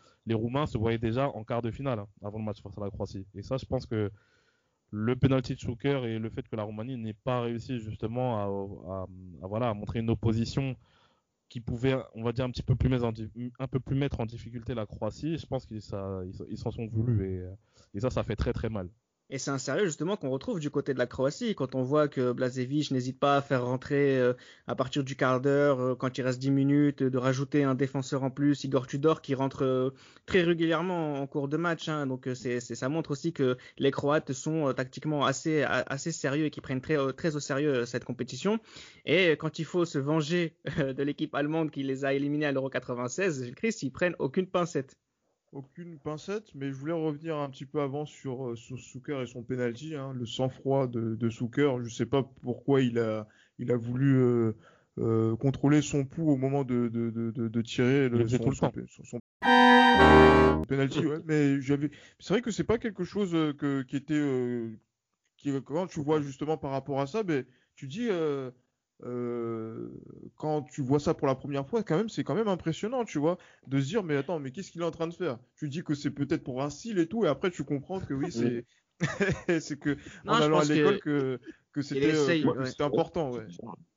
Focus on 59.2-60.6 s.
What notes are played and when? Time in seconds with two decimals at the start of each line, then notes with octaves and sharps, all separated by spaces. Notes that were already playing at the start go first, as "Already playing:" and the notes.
59.44 B3 G5 A#5
59.99 D#2 C3 C#4 G4